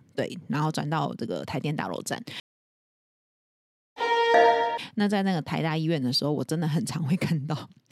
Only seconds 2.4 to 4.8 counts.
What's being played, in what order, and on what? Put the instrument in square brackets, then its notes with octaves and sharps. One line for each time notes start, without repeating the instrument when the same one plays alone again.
[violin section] A#4
[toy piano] D#5 F5